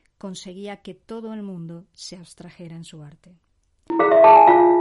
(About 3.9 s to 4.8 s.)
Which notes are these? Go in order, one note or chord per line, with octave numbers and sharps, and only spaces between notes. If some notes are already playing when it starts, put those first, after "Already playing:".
Already playing: E4
G#4 F5
E5
G#4 A5
G#5
F4 F5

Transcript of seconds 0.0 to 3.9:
conseguía que todo el mundo se abstrajera en su arte.